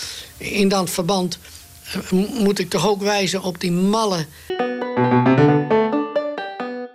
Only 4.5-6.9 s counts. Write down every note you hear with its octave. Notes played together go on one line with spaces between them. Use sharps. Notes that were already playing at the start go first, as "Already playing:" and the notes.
Already playing: F#4
B3
B4
B2
G4
B2
C3 F#4
D3
D3 B3
A3 A4
D4
D5
G4
B3